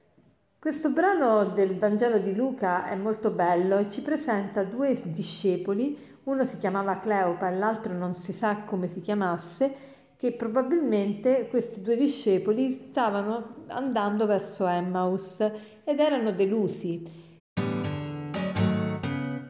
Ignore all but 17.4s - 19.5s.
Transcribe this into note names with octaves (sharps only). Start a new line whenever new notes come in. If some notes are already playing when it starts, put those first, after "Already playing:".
A2 D3 E3 G3 B3
E2 D3
D2 F#3 G#3 C#4 D5
G#2 D3 D#3 F#3 A3
C#3 B3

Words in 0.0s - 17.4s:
Questo brano del Vangelo di Luca è molto bello e ci presenta due discepoli, uno si chiamava Cleopa e l'altro non si sa come si chiamasse, che probabilmente questi due discepoli stavano andando verso Emmaus ed erano delusi